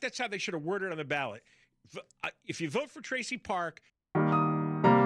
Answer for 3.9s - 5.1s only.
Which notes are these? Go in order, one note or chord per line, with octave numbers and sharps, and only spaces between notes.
D#3 G3 A#3
D#6
C3 G3 A#3 A#5